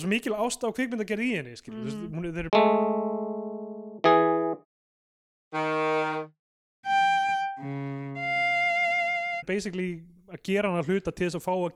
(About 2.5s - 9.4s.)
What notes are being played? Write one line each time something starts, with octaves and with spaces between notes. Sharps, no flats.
G#3 A3
E3 G#4
D#3
G5
C#3
F5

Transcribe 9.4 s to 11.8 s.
basically að gera hana hluta til þess að fá að